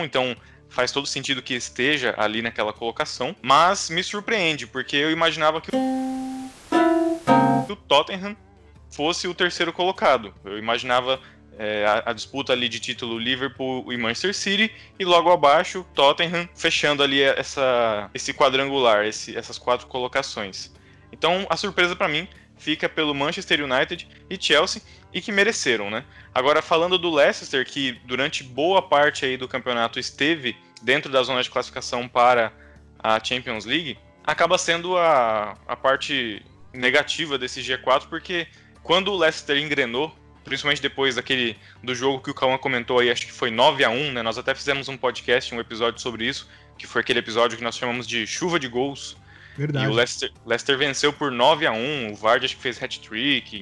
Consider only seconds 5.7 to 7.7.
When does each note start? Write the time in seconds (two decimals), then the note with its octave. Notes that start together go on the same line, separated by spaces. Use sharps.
5.73 C4
6.72 E4 F4 D5 E5 F#5
7.27 C#3 G#3 A#3 C4 A#4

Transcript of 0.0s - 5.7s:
então faz todo sentido que esteja ali naquela colocação, mas me surpreende, porque eu imaginava que